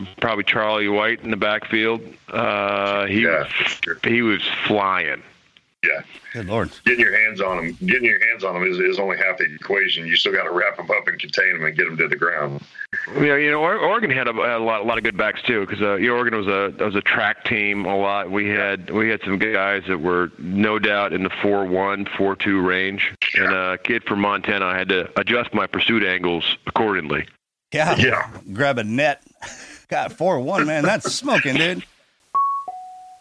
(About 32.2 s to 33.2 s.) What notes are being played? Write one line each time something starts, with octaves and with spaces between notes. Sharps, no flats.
C#6
F#5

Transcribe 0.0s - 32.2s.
probably Charlie White in the backfield. Uh, he yeah, sure. he was flying. Yeah. Good lord. Getting your hands on them, getting your hands on them is, is only half the equation. You still got to wrap them up and contain them and get them to the ground. Yeah, you know, Oregon had a, a lot, a lot of good backs too, because uh, you know, Oregon was a was a track team a lot. We had we had some guys that were no doubt in the four one, four two range, yeah. and a kid from Montana. I had to adjust my pursuit angles accordingly. Yeah, yeah. Grab a net. Got four one, man. That's smoking, dude.